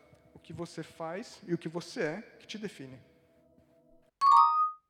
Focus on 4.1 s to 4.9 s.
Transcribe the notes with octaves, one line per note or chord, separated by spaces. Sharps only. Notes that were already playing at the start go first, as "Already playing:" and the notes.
C#6
D6
A#5
D#6